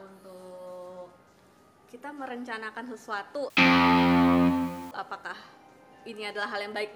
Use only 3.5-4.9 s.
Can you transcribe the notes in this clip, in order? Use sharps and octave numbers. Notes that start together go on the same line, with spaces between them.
F2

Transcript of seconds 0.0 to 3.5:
untuk kita merencanakan sesuatu